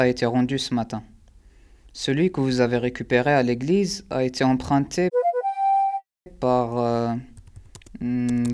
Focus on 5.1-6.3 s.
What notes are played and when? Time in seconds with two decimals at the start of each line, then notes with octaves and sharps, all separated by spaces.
5.13 B4
5.23 F5
5.32 B4
5.42 G5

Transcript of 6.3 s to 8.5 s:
par... euh, hmm,